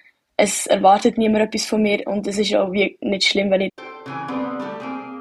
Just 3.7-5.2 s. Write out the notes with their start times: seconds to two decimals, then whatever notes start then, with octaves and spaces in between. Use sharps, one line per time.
3.78 A4 C5 G5
4.06 C#3 E3 G#5
4.28 D3 G3 B3 C4
4.59 G3 A3 G4 A4
4.80 A#3 C4 G#4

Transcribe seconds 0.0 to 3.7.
es erwartet niemand etwas von mir und es ist auch wie nicht schlimm, wenn ich